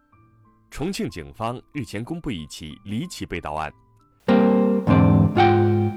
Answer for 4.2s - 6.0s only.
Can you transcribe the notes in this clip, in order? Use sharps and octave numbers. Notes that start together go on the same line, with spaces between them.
G3 A#3 C4
E2 G#2 D3 C4 D5
G#2 F4 F#5 G5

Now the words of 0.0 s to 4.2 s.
重庆警方日前公布一起离奇被盗案，